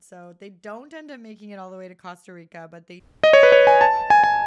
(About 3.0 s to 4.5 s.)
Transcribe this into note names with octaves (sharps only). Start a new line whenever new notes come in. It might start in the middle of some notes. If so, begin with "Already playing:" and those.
D#5
C#5
B4
C#5
G#5
A5
G#5
G#5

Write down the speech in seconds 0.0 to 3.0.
So they don't end up making it all the way to Costa Rica, but they